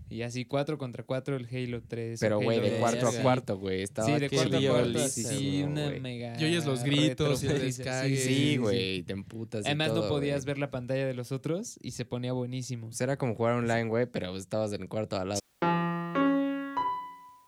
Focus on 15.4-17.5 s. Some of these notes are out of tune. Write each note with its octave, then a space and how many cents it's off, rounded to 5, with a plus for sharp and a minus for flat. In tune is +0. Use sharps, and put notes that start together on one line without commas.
F3 -40
C#4 +0
B5 +10